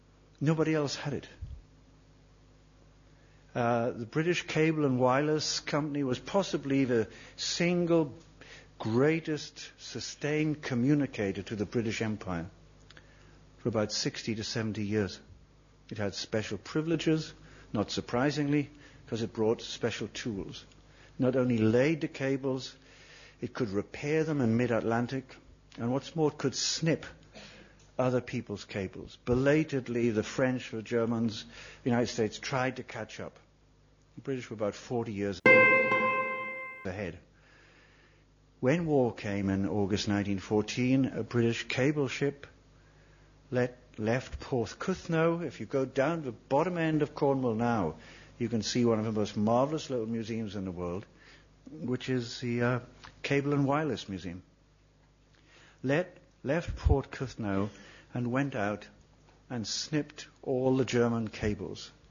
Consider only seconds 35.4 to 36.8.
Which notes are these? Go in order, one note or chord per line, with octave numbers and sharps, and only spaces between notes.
C5
C5